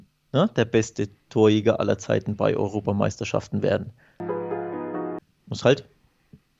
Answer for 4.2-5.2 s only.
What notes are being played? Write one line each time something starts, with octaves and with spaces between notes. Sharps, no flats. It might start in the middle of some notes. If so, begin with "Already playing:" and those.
Already playing: G#2 F3
G#4 B4
F4 G#4
B3 D#4
F3 D#4 F#4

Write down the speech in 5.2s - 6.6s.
Muss halt ein